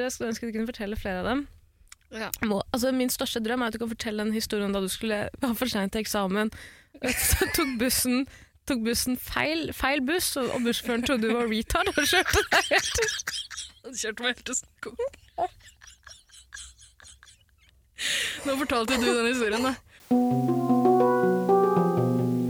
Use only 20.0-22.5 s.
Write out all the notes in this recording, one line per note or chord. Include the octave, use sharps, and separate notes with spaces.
B3
C3
F4
B3
F#4
B4
F#3
G4
G#4
F3
B2
B2